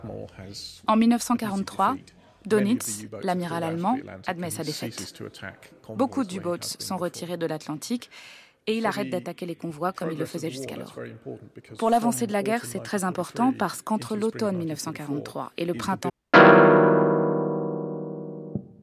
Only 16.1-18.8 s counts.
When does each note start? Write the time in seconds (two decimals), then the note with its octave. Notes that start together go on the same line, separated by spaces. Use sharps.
16.34 D#3 F#3 G3 B3 E4 F4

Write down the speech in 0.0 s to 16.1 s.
En 1943, Donitz, l'amiral allemand, admet sa défaite. Beaucoup d'U-boats sont retirés de l'Atlantique et il arrête d'attaquer les convois comme il le faisait jusqu'alors. Pour l'avancée de la guerre, c'est très important parce qu'entre l'automne 1943 et le printemps